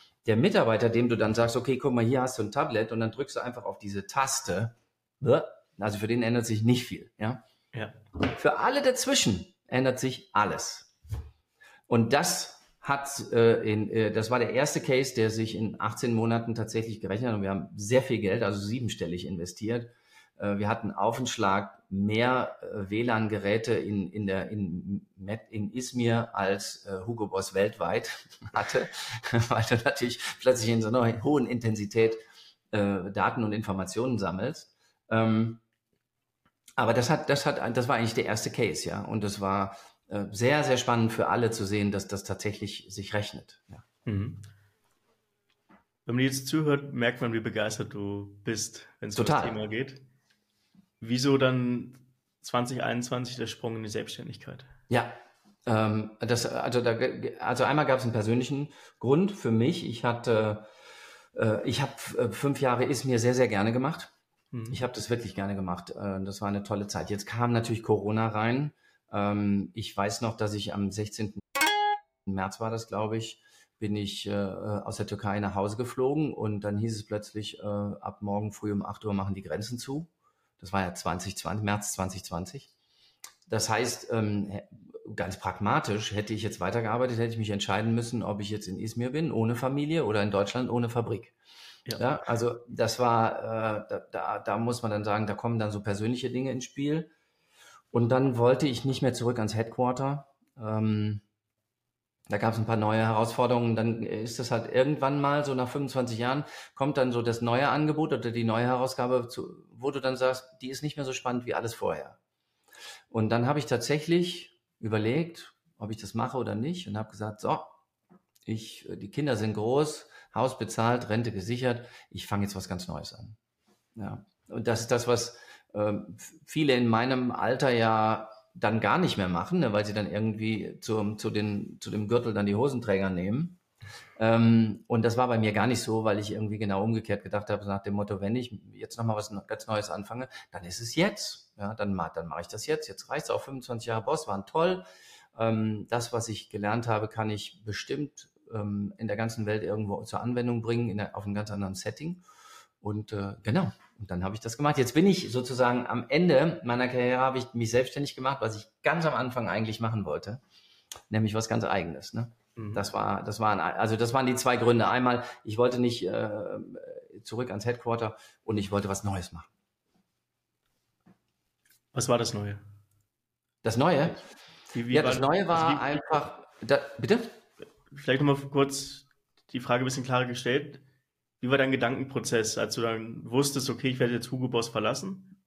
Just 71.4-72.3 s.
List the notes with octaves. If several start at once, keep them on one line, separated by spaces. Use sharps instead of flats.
C#4
D#4
G#4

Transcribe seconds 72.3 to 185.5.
März war das, glaube ich, bin ich äh, aus der Türkei nach Hause geflogen und dann hieß es plötzlich, äh, ab morgen früh um 8 Uhr machen die Grenzen zu. Das war ja 2020, März 2020. Das heißt, ähm, ganz pragmatisch, hätte ich jetzt weitergearbeitet, hätte ich mich entscheiden müssen, ob ich jetzt in Izmir bin, ohne Familie oder in Deutschland ohne Fabrik. Ja. ja also das war, äh, da, da, da muss man dann sagen, da kommen dann so persönliche Dinge ins Spiel. Und dann wollte ich nicht mehr zurück ans Headquarter. Ähm, da gab es ein paar neue Herausforderungen. Dann ist es halt irgendwann mal, so nach 25 Jahren, kommt dann so das neue Angebot oder die neue Herausgabe, zu, wo du dann sagst, die ist nicht mehr so spannend wie alles vorher. Und dann habe ich tatsächlich überlegt, ob ich das mache oder nicht und habe gesagt, so, ich, die Kinder sind groß, Haus bezahlt, Rente gesichert, ich fange jetzt was ganz Neues an. Ja. Und das ist das, was äh, viele in meinem Alter ja dann gar nicht mehr machen, ne, weil sie dann irgendwie zum, zu, den, zu dem Gürtel dann die Hosenträger nehmen. Ähm, und das war bei mir gar nicht so, weil ich irgendwie genau umgekehrt gedacht habe, nach dem Motto, wenn ich jetzt nochmal was ganz Neues anfange, dann ist es jetzt. Ja, dann, dann mache ich das jetzt. Jetzt reicht's auch 25 Jahre Boss, waren toll. Ähm, das, was ich gelernt habe, kann ich bestimmt ähm, in der ganzen Welt irgendwo zur Anwendung bringen, in der, auf einem ganz anderen Setting. Und äh, genau, und dann habe ich das gemacht. Jetzt bin ich sozusagen am Ende meiner Karriere, habe ich mich selbstständig gemacht, was ich ganz am Anfang eigentlich machen wollte, nämlich was ganz Eigenes. Ne? Mhm. Das war, das waren, also das waren die zwei Gründe. Einmal, ich wollte nicht äh, zurück ans Headquarter und ich wollte was Neues machen. Was war das Neue? Das Neue? Wie, wie ja, das Neue war also einfach. Da, bitte? Vielleicht nochmal kurz die Frage ein bisschen klarer gestellt. Wie war dein Gedankenprozess, als du dann wusstest, okay, ich werde jetzt Hugo Boss verlassen,